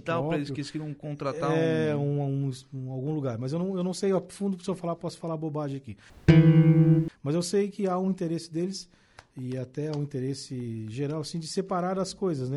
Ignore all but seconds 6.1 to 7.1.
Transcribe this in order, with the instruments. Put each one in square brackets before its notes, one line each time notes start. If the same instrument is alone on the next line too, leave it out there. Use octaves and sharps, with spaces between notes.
[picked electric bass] D#3 E3